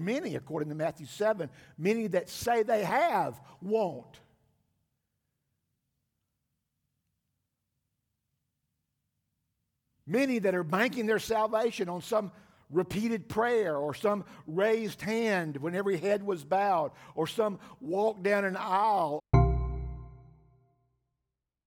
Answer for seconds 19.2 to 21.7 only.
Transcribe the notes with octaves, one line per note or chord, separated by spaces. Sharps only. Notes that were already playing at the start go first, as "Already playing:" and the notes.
B1 B2 D#3 G4 F5 C6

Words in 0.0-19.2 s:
many, according to Matthew 7, many that say they have won't. Many that are banking their salvation on some repeated prayer or some raised hand when every head was bowed or some walk down an aisle